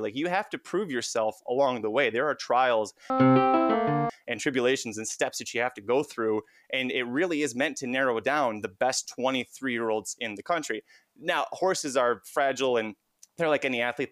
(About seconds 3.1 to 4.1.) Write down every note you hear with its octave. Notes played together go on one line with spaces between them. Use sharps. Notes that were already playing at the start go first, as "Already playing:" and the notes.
Already playing: C4
C3
G4
E4
A3 A#3
D3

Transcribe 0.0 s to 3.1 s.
Like you have to prove yourself along the way. There are trials